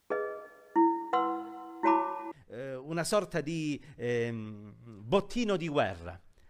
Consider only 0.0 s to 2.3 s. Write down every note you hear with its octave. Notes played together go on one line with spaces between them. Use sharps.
G#4 B4 D#5
E4
B4 F#5 C6 E6
E4 F#4 C#5 A5 B5 D6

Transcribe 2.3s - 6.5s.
eh, una sorta di eh, bottino di guerra.